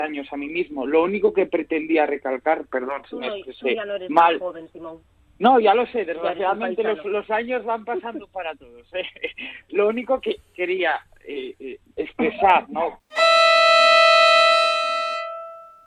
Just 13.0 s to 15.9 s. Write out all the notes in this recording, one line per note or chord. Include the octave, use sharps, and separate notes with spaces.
D#5 E5